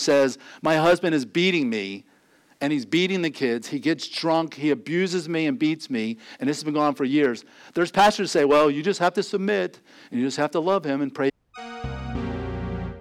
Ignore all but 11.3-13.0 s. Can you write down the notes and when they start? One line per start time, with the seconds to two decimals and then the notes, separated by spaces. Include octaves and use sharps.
11.54 A#3 F#5 D#6
11.84 C2
12.15 A#1 F2 F#3 A#3 C4 G4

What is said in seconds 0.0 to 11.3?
says, My husband is beating me, and he's beating the kids. He gets drunk. He abuses me and beats me. And this has been going on for years. There's pastors say, well, you just have to submit and you just have to love him and pray